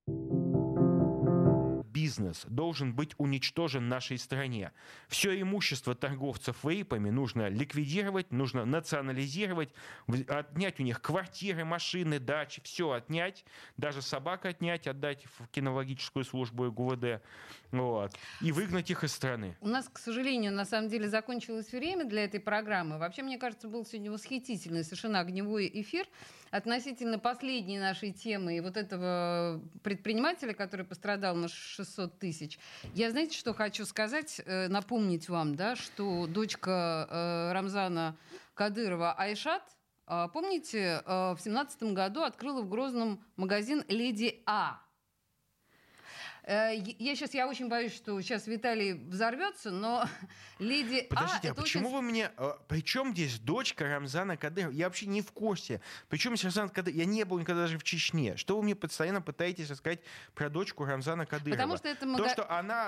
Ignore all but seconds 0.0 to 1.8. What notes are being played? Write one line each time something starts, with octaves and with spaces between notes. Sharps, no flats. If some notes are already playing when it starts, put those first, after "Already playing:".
C2
C3 F3
C2
C3 F3
C2
C3 F3
C2